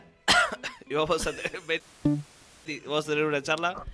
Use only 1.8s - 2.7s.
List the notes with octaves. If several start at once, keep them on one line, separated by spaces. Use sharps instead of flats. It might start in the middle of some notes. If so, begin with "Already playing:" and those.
D3 D4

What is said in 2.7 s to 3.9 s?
vamos a tener una charla.